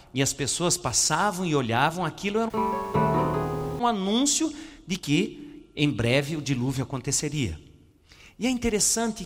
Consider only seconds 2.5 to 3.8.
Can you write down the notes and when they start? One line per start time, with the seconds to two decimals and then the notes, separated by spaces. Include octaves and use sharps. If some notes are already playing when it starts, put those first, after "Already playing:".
2.54 G3 A3
2.72 C#5
2.94 D#1 G3 A3 E5 F#6
3.14 F#3 B3 C4 D#4
3.34 G#4